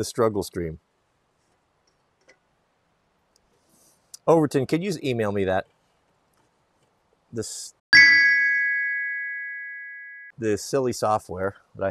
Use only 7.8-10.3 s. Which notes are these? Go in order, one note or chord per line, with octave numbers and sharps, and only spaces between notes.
G#6 B6 C#7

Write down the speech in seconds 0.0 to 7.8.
the struggle stream. Overton, could you email me that? This